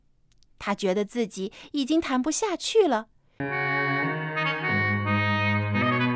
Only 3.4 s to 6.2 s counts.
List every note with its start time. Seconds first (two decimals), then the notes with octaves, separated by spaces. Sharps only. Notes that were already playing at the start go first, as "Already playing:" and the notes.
Already playing: C#3
3.51 F#4
4.02 D#3
4.36 D#4
4.45 C#4
4.63 F#4
4.71 G#2
5.05 G#2 D#4
5.39 G#2
5.74 B2 D#4
5.83 D#5
5.91 C#5
6.00 B4